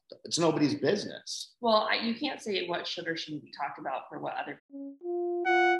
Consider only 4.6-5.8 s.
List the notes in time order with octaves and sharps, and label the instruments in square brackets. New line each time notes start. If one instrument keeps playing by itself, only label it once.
[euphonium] C#4
F4
[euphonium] F4 [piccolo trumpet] F#5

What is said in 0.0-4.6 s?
Though. It's nobody's business. well, I, you can't say what should or shouldn't be talked about for what other